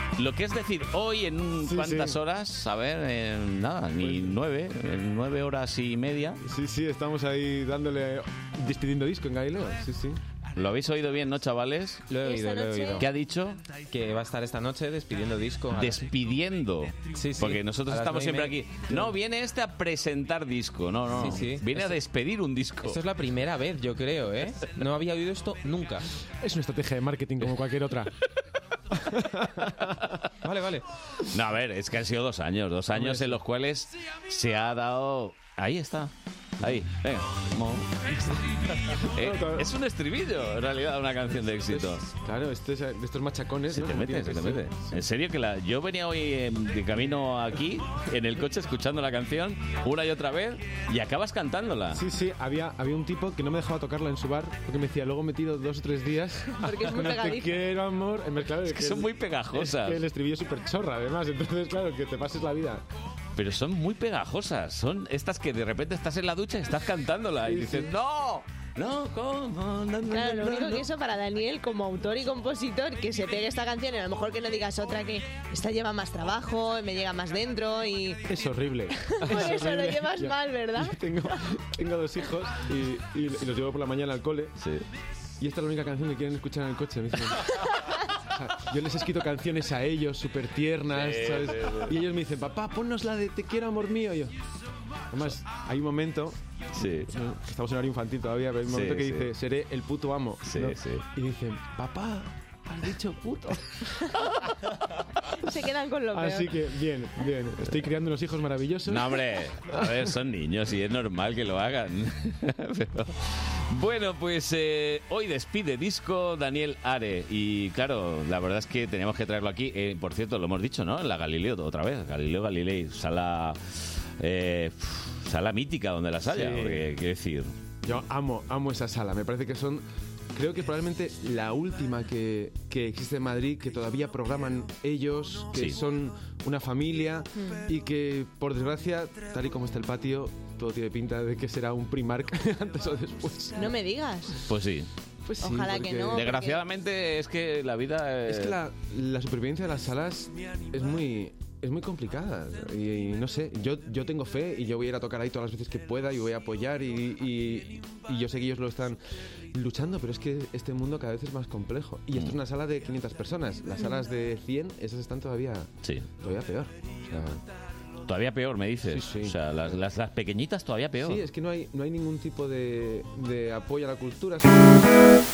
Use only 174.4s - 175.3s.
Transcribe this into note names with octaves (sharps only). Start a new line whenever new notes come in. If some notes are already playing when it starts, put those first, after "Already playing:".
C#3 G3 E4
G#3 B3 E4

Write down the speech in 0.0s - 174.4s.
lo que es decir, hoy en Sí, cuántas sí. horas, a ver, en nada, ni nueve, en nueve horas y media. Sí, sí, estamos ahí dándole. despidiendo disco en Galileo. Sí, sí. ¿Lo habéis oído bien, no, chavales? Lo he oído, lo he oído. ¿Qué ha dicho? Que va a estar esta noche despidiendo disco. Despidiendo. Sí, sí. Porque nosotros estamos siempre aquí. No, viene este a presentar disco. No, no. Sí, sí. Viene a despedir un disco. Esto es la primera vez, yo creo, ¿eh? No había oído esto nunca. Es una estrategia de marketing como cualquier otra. Vale, vale. No, a ver, es que han sido dos años. Dos años en los cuales se ha dado. Ahí está. Ahí, venga. Eh, es un estribillo, en realidad, una canción de éxito. Claro, este es de estos machacones. Se ¿no? te Como mete, tiene se que te ser. mete. En serio que la, yo venía hoy eh, de camino aquí, en el coche, escuchando la canción una y otra vez, y acabas cantándola. Sí, sí, había, había un tipo que no me dejaba tocarla en su bar porque me decía, luego he metido dos o tres días. Porque es muy con el Te pegadiza. quiero, amor. Es que son el- muy pegajosas. Es que el estribillo es súper chorra, además. Entonces, claro, que te pases la vida. Pero son muy pegajosas. Son estas que de repente estás en la ducha y estás cantándola y dices, sí. ¡No! No, ¿cómo? No, no, Claro, no, lo único no". que eso para Daniel, como autor y compositor, que se pegue esta canción y a lo mejor que no digas otra que esta lleva más trabajo, me llega más dentro y... Es horrible. Por Es eso lo llevas mal, ¿verdad? Tengo, tengo dos hijos y, y- y los llevo por la mañana al cole. Sí. Y esta es la única canción que quieren escuchar en el coche. yo les he escrito canciones a ellos, súper tiernas, Sí, ¿sabes? sí, sí. Y ellos me dicen, papá, ponnos la de Te quiero, amor mío. Y yo, además, hay un momento, Sí. ¿no? que estamos en horario infantil todavía, pero hay un Sí, momento que sí. dice, seré el puto amo. Sí, ¿no? sí. Y dicen, papá, has dicho puto. Se quedan con lo peor. Así que, bien, bien. Estoy criando unos hijos maravillosos. No, hombre, a ver, son niños y es normal que lo hagan. Pero- Bueno, pues eh, hoy despide disco Daniel Are. Y claro, la verdad es que teníamos que traerlo aquí. Eh, por cierto, lo hemos dicho, ¿no? En la Galileo otra vez. Galileo Galilei, sala. eh, sala mítica donde las haya. Sí. Porque, quiero decir. Yo amo, amo esa sala. Me parece que son, creo que probablemente la última que, que existe en Madrid, que todavía programan ellos, que Sí. son una familia y que, por desgracia, tal y como está el patio, todo tiene pinta de que será un Primark antes o después. No me digas. Pues sí. Pues sí, Ojalá que no. porque- Desgraciadamente es que la vida. eh, Es que la, la supervivencia de las salas es muy es muy complicada y, y no sé, yo, yo tengo fe y yo voy a ir a tocar ahí todas las veces que pueda y voy a apoyar y, y- y yo sé que ellos lo están luchando, pero es que este mundo cada vez es más complejo. Y esto es una sala de 500 personas, las salas de 100, esas están todavía, Sí. todavía peor. O sea, Todavía peor, me dices. Sí, sí. O sea, las, las, las pequeñitas todavía peor. Sí, es que no hay, no hay ningún tipo de, de apoyo a la cultura,